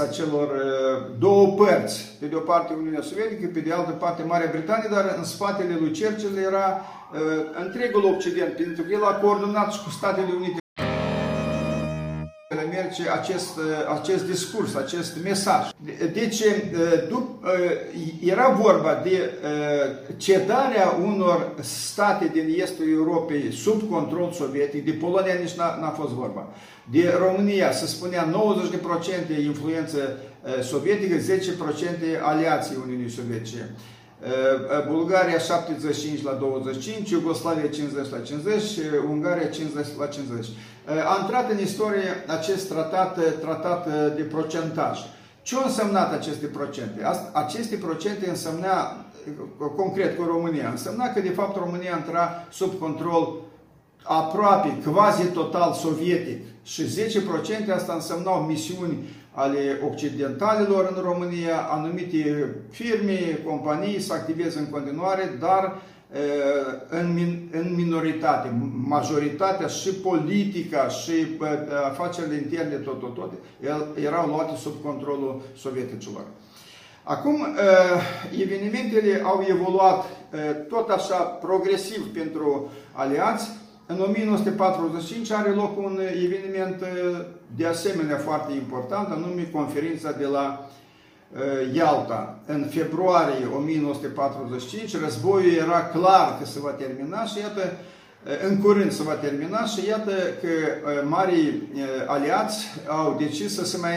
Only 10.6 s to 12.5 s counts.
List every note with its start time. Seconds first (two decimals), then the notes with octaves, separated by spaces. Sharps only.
10.79 D#2 A2 G3 A3 C4 D#4 D#5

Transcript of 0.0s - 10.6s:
a celor două părți. Pe de o parte Uniunea Sovietică, pe de altă parte Marea Britanie, dar în spatele lui Churchill era întregul Occident, pentru că el a coordonat și cu Statele Unite